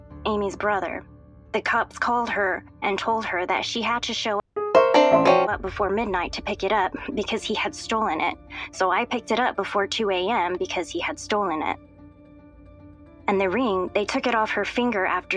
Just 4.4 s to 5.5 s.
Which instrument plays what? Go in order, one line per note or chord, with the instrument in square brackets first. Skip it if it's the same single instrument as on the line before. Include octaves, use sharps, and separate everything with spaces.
[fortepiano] G#4
[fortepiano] A#4 E5 C#6 [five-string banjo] C5
[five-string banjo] C4 D4 A#5
[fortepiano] A1 E5 C6
[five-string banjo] F3 C#4 [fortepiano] F#4 D5 G5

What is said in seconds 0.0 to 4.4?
Amy's brother. The cops called her and told her that she had to show